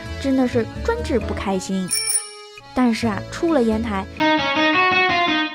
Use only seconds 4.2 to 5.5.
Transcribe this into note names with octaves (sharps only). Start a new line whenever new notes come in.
D#4
C#4
D#4
F#4
F#4
F4
D#4